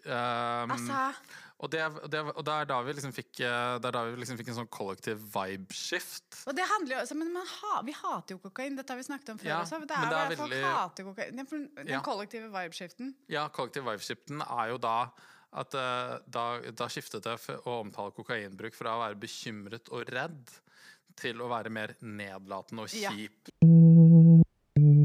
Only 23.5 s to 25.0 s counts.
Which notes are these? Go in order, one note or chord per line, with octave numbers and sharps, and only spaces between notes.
E3
D3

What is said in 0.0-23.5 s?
Um, Altså og, det, det, og det er da vi liksom fikk, eh, vi liksom fikk en sånn kollektiv vibe-shift. Og det handler jo også, men man ha, Vi hater jo kokain, dette har vi snakket om før Ja, også. Det er, det er veldig... Folk hater kokain. Den, den Ja. kollektive vibeskiften. Ja, kollektiv vibe-shiften er jo da at eh, da, da skiftet det å omtale kokainbruk fra å være bekymret og redd til å være mer nedlatende og kjip.